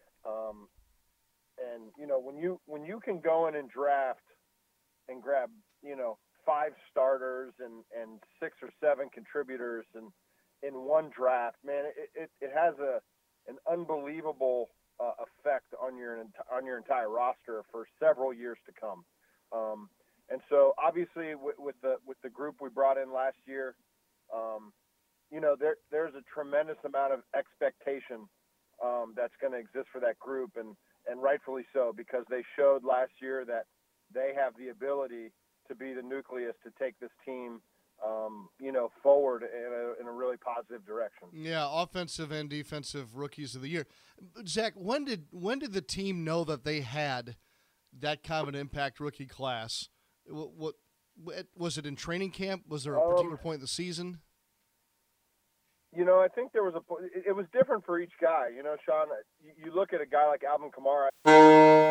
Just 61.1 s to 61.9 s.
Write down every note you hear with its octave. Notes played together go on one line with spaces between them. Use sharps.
D#3